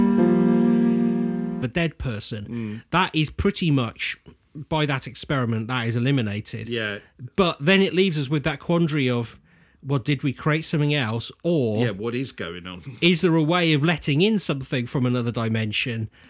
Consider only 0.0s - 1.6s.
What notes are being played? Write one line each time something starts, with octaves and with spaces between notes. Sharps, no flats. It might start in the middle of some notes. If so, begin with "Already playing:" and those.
Already playing: G3 A#3
F3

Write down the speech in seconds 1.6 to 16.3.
a dead person. Hmm. That is pretty much by that experiment, that is eliminated. Yeah. But then it leaves us with that quandary of, well, did we create something else? Or Yeah. What is going on? is there a way of letting in something from another dimension?